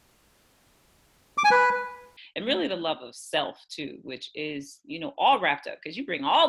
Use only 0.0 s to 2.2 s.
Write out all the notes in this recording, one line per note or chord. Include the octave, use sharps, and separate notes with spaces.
D6
G#5
B4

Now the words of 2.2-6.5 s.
and really the mm-hmm. love of self too which is you know all wrapped up because you bring all